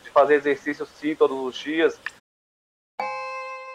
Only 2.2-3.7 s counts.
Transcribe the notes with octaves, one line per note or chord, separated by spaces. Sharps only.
C5 G#5